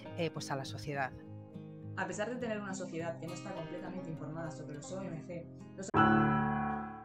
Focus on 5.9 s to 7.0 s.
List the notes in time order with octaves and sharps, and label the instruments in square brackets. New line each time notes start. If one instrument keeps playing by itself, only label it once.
[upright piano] D2 A2 E6 F#6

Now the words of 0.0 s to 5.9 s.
eh, pues a la sociedad. A pesar de tener una sociedad que no está completamente informada sobre los OMG, los